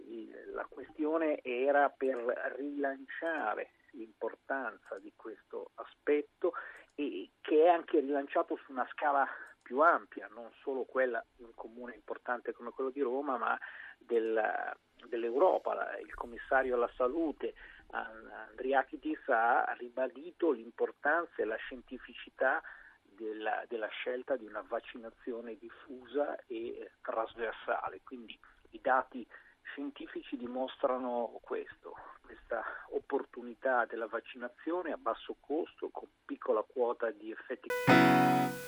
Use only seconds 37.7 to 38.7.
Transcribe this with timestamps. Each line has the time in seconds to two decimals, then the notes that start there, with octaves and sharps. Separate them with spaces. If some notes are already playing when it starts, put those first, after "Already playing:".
Already playing: B4
37.87 C#3 F#3 B3 E4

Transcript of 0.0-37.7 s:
La questione era per rilanciare l'importanza di questo aspetto e che è anche rilanciato su una scala più ampia, non solo quella di un comune importante come quello di Roma, ma del, dell'Europa. Il commissario alla salute Andriakitis ha ribadito l'importanza e la scientificità della, della, scelta di una vaccinazione diffusa e trasversale. Quindi i dati scientifici dimostrano questo, questa opportunità della vaccinazione a basso costo, con piccola quota di effetti